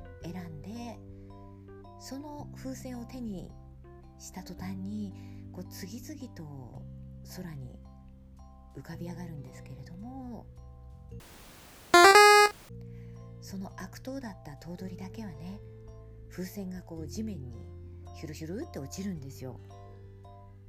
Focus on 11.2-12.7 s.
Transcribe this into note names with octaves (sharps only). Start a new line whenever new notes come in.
F4
G4
G#4